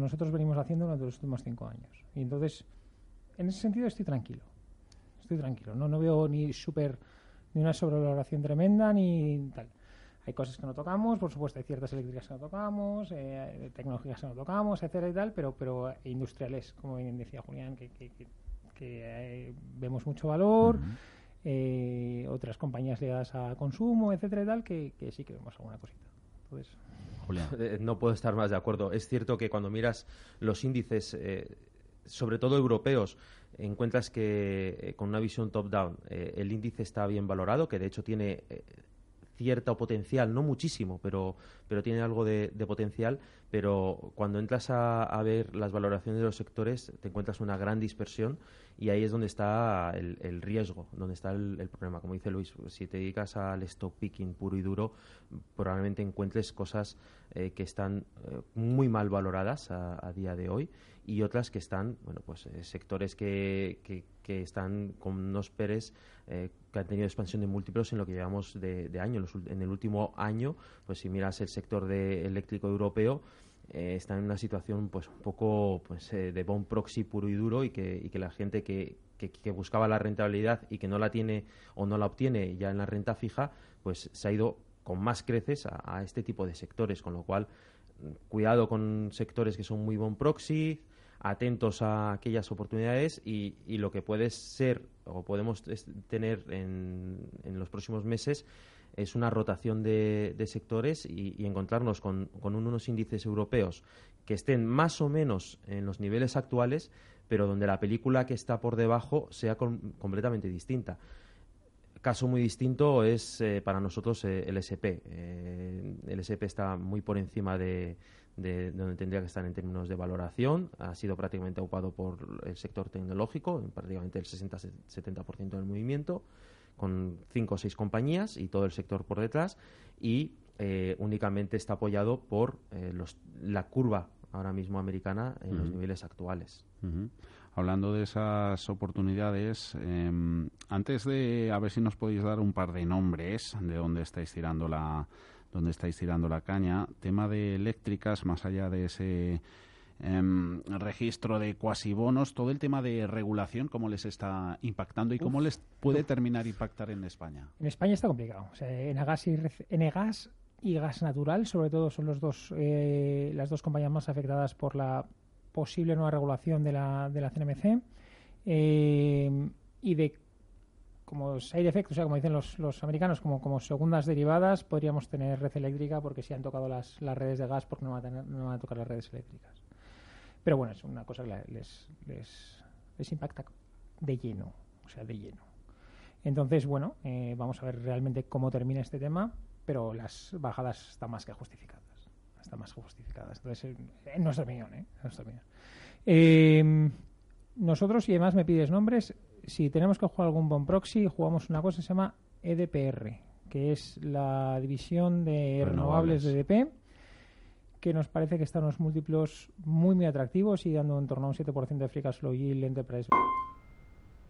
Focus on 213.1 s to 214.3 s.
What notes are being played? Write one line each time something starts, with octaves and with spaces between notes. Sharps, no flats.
C6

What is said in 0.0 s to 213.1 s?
nosotros venimos haciendo durante los últimos cinco años. Y entonces, en ese sentido estoy tranquilo. Estoy tranquilo. No, no veo ni super ni una sobrevaloración tremenda ni tal. Hay cosas que no tocamos, por supuesto, hay ciertas eléctricas que no tocamos, eh, tecnológicas que no tocamos, etcétera y tal, pero, pero industriales, como bien decía Julián, que, eh, vemos mucho valor. Eh, otras compañías ligadas a consumo, etcétera y tal, que, sí que vemos alguna cosita. Entonces... No puedo estar más de acuerdo. Es cierto que cuando miras los índices sobre todo europeos, encuentras que con una visión top-down el índice está bien valorado, que de hecho tiene cierto potencial, no muchísimo, pero, pero tiene algo de, potencial, pero cuando entras a, ver las valoraciones de los sectores te encuentras una gran dispersión y ahí es donde está el, riesgo, donde está el, problema. Como dice Luis, si te dedicas al stock picking puro y duro, probablemente encuentres cosas eh, que están eh, muy mal valoradas a, día de hoy y otras que están, bueno, pues eh, sectores que, que, están con unos PERES que han tenido expansión de múltiplos en lo que llevamos de, año. En, el último año, pues si miras el sector de eléctrico europeo, está en una situación pues un poco pues de bond proxy puro y duro y que, que la gente que, que, buscaba la rentabilidad y que no la tiene o no la obtiene ya en la renta fija, pues se ha ido con más creces a, este tipo de sectores, con lo cual cuidado con sectores que son muy bon proxy, atentos a aquellas oportunidades y, lo que puede ser o podemos tener en, los próximos meses es una rotación de, sectores y, encontrarnos con, unos índices europeos que estén más o menos en los niveles actuales, pero donde la película que está por debajo sea completamente distinta. Caso muy distinto es eh, para nosotros eh, el SP. Eh, el SP está muy por encima de, donde tendría que estar en términos de valoración. Ha sido prácticamente ocupado por el sector tecnológico, en prácticamente el 60-70% del movimiento, con cinco o seis compañías y todo el sector por detrás. Y únicamente está apoyado por los, la curva ahora mismo americana en los niveles actuales. Hablando de esas oportunidades, em, antes de a ver si nos podéis dar un par de nombres de dónde estáis tirando la dónde estáis tirando la caña, tema de eléctricas más allá de ese em, registro de cuasibonos, todo el tema de regulación, cómo les está impactando y cómo les puede terminar impactar en España. En España está complicado. O sea, en gas y, en gas y gas natural, sobre todo, son los dos, eh, las dos compañías más afectadas por la posible nueva regulación de la, de la CNMC eh, y de como hay defectos, o sea, como dicen los, los americanos, como, como segundas derivadas, podríamos tener red eléctrica porque si han tocado las, las redes de gas, porque no van, a tener, no van a tocar las redes eléctricas. Pero bueno, es una cosa que les, les, les impacta de lleno, o sea, de lleno. Entonces, bueno, eh, vamos a ver realmente cómo termina este tema pero las bajadas están más que justificadas. Están más que justificadas. Entonces, en nuestra opinión, ¿eh? nuestra opinión. Eh, nosotros, y además me pides nombres, si tenemos que jugar algún bon proxy, jugamos una cosa que se llama EDPR, que es la división de renovables, de EDP, que nos parece que están unos múltiplos muy, muy atractivos y dando en torno a un 7% de free cash flow yield enterprise